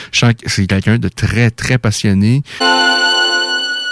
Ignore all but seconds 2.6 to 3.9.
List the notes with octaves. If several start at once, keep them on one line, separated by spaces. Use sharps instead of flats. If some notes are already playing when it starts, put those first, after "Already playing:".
Already playing: C4 F4 A4 F#6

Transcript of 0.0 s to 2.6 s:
Je sens que c'est quelqu'un de très, très passionné,